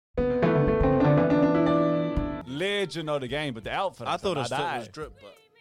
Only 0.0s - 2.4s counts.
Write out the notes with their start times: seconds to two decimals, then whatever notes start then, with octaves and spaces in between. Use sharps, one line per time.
0.18 D3 B3
0.30 C3
0.42 E3 A3
0.55 D3
0.67 D3 A3
0.80 D3 C4
0.92 C3
1.00 D3 D4
1.17 E3 B3
1.30 D4
1.42 D4
1.55 E4
1.66 D5
2.16 D3